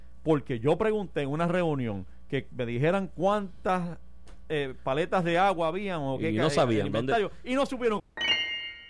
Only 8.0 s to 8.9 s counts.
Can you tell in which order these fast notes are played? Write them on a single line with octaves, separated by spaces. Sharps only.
A#6 F#7 C#7 F7 C7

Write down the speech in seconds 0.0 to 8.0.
porque yo pregunté en una reunión que me dijeran cuántas eh, paletas de agua habían o Y qué no ca- sabían inventario, y no supieron